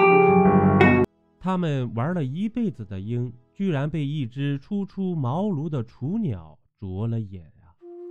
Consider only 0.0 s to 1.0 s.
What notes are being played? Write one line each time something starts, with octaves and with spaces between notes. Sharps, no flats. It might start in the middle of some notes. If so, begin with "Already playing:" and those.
Already playing: F3 G4
C#3
F#2
G1
G1
B2 F#4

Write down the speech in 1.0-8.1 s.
他们玩了一辈子的鹰，居然被一只初出茅庐的雏鸟啄了眼啊！